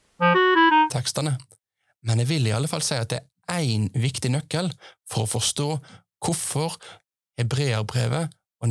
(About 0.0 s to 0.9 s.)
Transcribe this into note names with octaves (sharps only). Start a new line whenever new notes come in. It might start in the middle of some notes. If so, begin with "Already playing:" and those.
F3
F#4
E4
D#4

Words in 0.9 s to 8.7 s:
tekstene, men jeg vil i alle fall si at det er én viktig nøkkel for å forstå hvorfor hebreerbrevet og